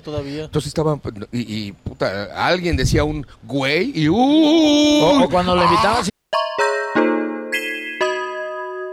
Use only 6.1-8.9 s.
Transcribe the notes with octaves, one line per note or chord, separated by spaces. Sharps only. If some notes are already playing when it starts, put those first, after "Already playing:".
D#5 E5 A#5 C6 C#6
G#4 C#5 A#5 E6 G6 A#6
A#3 D#4 F4 A4 C5
G#6 B6 C7 D#7 E7 G7
F#4 D#5 B5 D#6 G#6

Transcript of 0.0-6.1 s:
todavía. Entonces estaban, y, y, puta, alguien decía un güey y uh, O, o cuando lo invitamos a